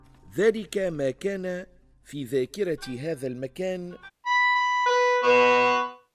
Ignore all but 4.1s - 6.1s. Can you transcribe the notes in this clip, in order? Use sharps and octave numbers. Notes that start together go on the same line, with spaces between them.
B5
B5
B4
B3 B4 C#6